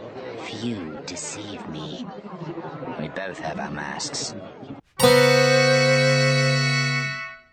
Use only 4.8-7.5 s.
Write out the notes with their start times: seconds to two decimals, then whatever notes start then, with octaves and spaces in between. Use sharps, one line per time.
5.00 C#3 B3 F#4 C5 E5 A#5 C#6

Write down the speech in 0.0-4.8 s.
Few deceive me. We both have our masks.